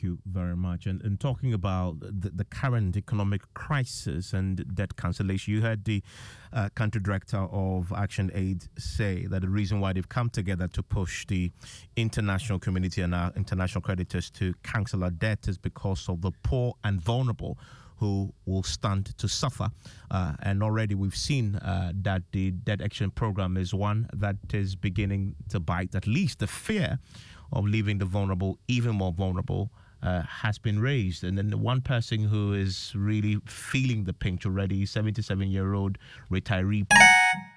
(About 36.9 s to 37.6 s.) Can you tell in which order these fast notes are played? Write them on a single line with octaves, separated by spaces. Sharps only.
G#5 A#5 F#5